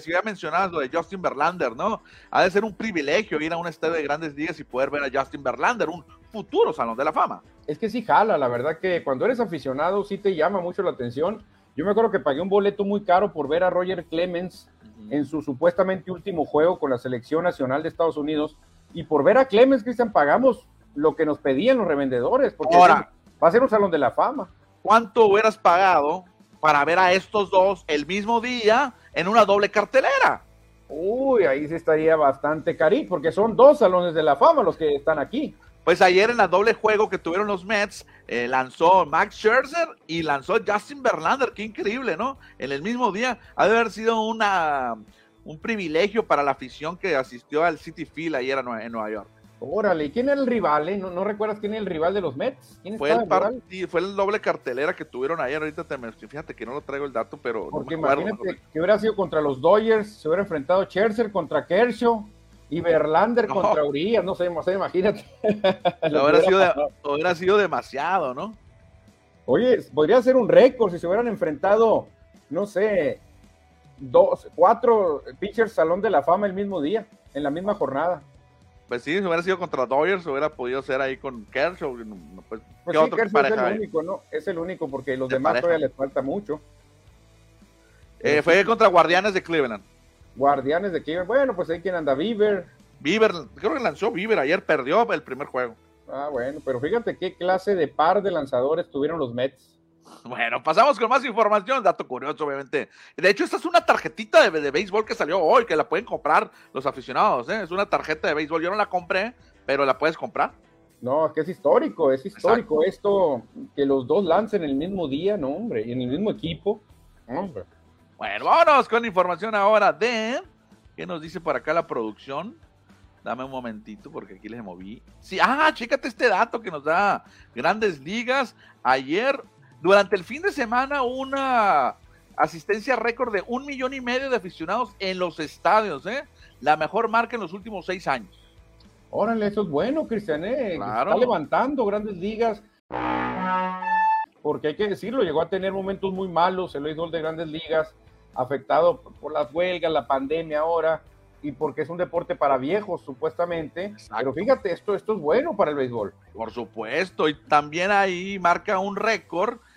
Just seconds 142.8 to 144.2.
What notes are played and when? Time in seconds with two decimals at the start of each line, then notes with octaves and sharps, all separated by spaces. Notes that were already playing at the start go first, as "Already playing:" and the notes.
142.91 B1
143.35 F#3
143.82 A5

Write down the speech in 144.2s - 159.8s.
porque hay que decirlo, llegó a tener momentos muy malos el béisbol de grandes ligas, afectado por las huelgas, la pandemia ahora, y porque es un deporte para viejos, supuestamente. Exacto. Pero fíjate, esto, esto es bueno para el béisbol. Por supuesto, y también ahí marca un récord